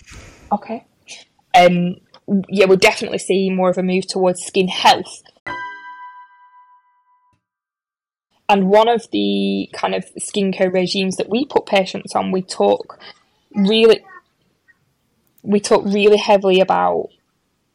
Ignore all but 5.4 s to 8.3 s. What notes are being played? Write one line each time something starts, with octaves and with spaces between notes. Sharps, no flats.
B5 G6 B6